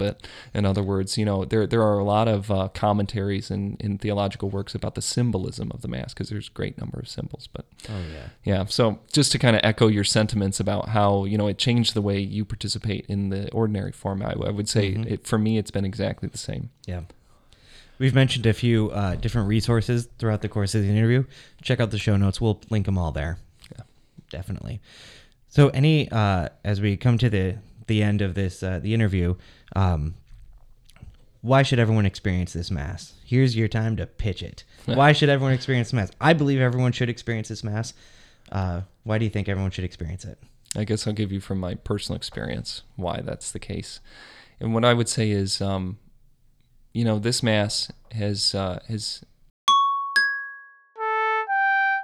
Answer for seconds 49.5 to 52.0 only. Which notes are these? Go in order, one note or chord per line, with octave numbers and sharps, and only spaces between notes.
C#6
G#6
A4
G5